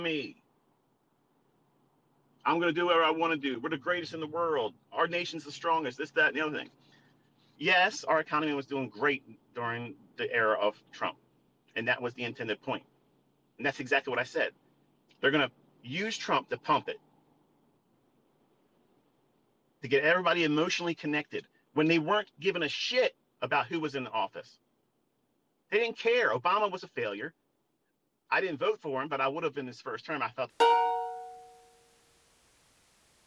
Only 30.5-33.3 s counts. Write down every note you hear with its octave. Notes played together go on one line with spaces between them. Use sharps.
A#4 F#5